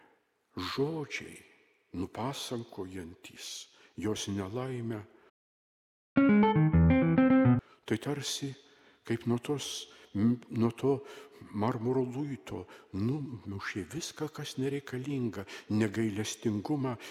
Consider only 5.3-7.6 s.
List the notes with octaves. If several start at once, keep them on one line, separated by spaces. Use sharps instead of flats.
C#4
G#3
A4
D#3
E2
C4
E3
C4
C4
B2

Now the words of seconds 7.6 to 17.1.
tai tarsi kaip nuo, tos, nuo to marmuro luito numušė viską, kas nereikalinga, negailestingumą,